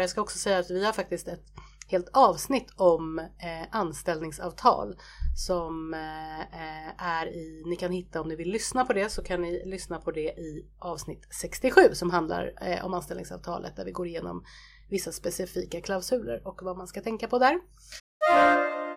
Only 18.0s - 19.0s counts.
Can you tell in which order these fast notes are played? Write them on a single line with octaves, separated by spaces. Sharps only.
D#5 F5 F4 D4 C5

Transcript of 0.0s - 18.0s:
Jag ska också säga att vi har faktiskt ett helt avsnitt om eh, anställningsavtal som eh, eh, är i, ni kan hitta om ni vill lyssna på det så kan ni lyssna på det i avsnitt 67 som handlar om anställningsavtalet där vi går igenom vissa specifika klausuler och vad man ska tänka på där.